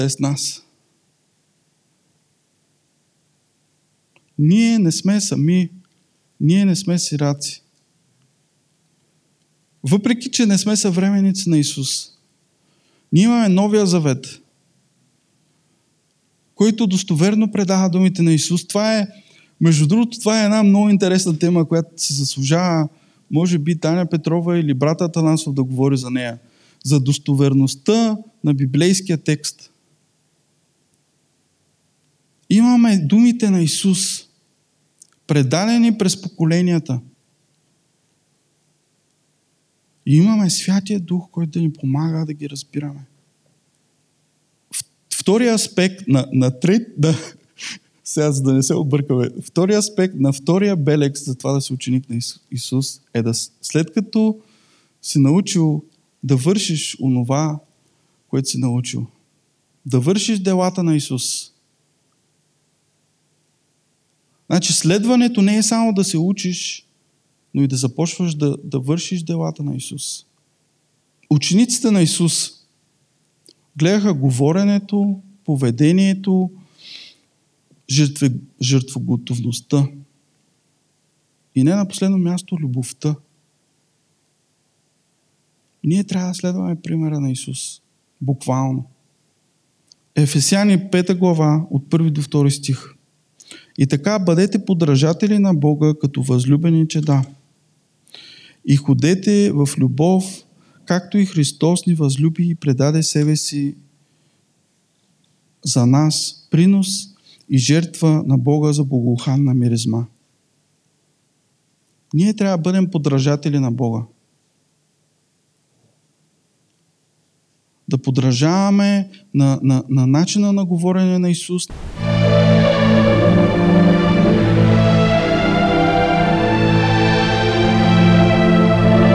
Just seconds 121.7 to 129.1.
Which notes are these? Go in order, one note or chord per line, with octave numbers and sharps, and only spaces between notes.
A2 E3 D5
C#5
G2 F3 D5
A2 E3
E5
G2 E3 F5
G5
A2 E3 A5
G5
A2 F3
E5
A2 F3
D5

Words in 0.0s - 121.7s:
е с нас. Ние не сме сами. Ние не сме сираци. Въпреки, че не сме съвременници на Исус, ние имаме новия завет, който достоверно предава думите на Исус. Това е, между другото, това е една много интересна тема, която се заслужава, може би, Таня Петрова или брата Танасов да говори за нея. За достоверността на библейския текст. Имаме думите на Исус, предадени през поколенията. И имаме Святия Дух, който да ни помага да ги разбираме. Втория аспект на, на трет, да, сега за да не се объркаме, втория аспект на втория белек за това да си ученик на Исус е да след като си научил да вършиш онова, което си научил, да вършиш делата на Исус. Значи следването не е само да се учиш, но и да започваш да, да вършиш делата на Исус. Учениците на Исус гледаха говоренето, поведението, жертвоготовността. И не на последно място любовта. Ние трябва да следваме примера на Исус. Буквално. Ефесяни 5 глава от 1 до 2 стих. И така бъдете подражатели на Бога като възлюбени чеда и ходете в любов, както и Христос ни възлюби и предаде себе си за нас, принос и жертва на Бога за богоханна миризма. Ние трябва да бъдем подражатели на Бога. Да подражаваме на, на, на начина на говорене на Исус,